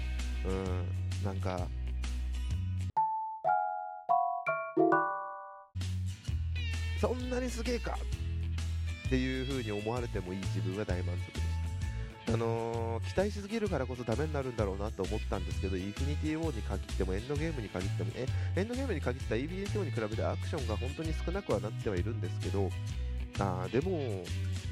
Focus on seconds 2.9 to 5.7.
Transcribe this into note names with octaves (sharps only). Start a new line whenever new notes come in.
A5
E5 F#5 G#5 F6
F5 F#5 B5 C#6
E5 C#6 F6 D7
E4 F#4 G#4 A4 E5 F5
D5 G5 B5 C#6 D6 F#6